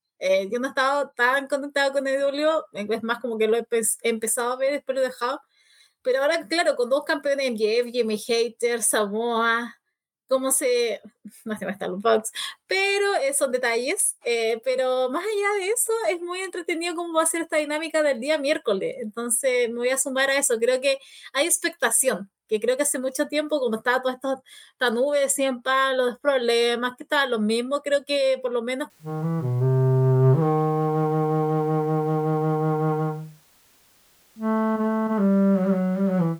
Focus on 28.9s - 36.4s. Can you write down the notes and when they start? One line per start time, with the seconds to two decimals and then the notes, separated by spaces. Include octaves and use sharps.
29.02 D#3
29.22 E3
29.42 B2
29.61 C3
30.34 E3
30.41 D#3
34.39 A3
34.78 A3
35.08 A3
35.19 G3
35.58 F#3
35.65 G3
35.72 F#3
35.98 G3
36.08 F#3
36.20 E3